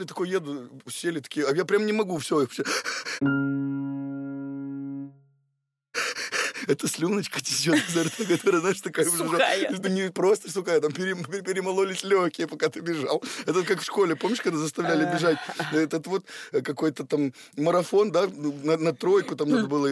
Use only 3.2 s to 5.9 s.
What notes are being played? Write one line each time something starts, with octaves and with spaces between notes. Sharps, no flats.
C#3 F6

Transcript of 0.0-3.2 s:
Такой еду, сели такие, а я прям не могу, все.